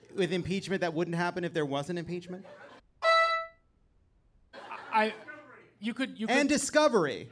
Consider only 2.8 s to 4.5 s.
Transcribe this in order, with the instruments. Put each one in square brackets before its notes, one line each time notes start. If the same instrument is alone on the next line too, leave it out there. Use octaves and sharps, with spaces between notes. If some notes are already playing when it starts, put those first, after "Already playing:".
[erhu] E5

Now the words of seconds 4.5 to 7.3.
I you could, you could and discovery.